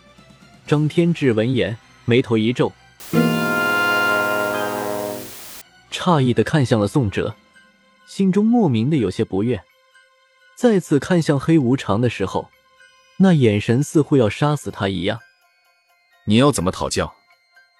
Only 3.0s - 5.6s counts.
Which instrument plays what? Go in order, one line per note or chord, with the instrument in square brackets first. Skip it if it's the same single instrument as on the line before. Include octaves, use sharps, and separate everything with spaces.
[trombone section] G#2 B2 [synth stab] E3 A#3 B3 [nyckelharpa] F4 F5
[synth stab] G#5 D#6 G6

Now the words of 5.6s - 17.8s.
诧异的看向了宋哲，心中莫名的有些不悦。再次看向黑无常的时候，那眼神似乎要杀死他一样。你要怎么讨教？